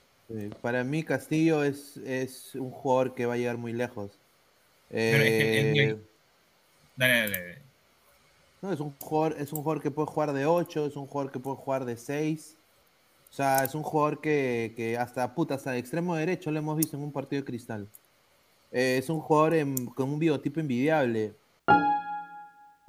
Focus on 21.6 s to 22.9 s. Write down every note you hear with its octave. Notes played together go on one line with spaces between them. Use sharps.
G#5 F6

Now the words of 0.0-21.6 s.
Sí, para mí Castillo es, es un jugador que va a llegar muy lejos. Pero es que- es que- Eh, Dale, dale, dale. no, es un jugador, es un jugador que puede jugar de 8, es un jugador que puede jugar de 6. O sea, es un jugador que, que hasta puta, hasta de extremo derecho lo hemos visto en un partido de cristal. Eh, es un jugador en- con un biotipo envidiable.